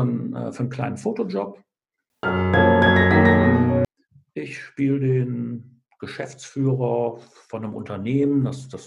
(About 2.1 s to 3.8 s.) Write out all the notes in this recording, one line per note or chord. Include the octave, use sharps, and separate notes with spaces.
F#2 F6
F3 A#3 C#4 G#6
F#2 G#6
A#6
D#3 F#3 A#3 B6
A#6
B2
C#4